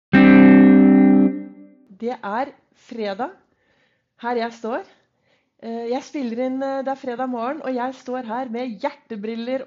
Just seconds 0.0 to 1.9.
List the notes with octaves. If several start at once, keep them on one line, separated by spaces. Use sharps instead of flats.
G3 C4 D4